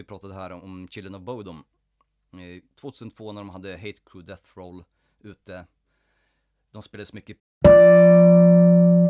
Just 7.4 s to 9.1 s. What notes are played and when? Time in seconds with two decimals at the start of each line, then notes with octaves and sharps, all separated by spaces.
7.65 F3 D5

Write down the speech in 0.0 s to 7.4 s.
pratade här om, Children of Bodom. Eh, 2002 när de hade Hate Crew Death Roll ute. De spelades mycket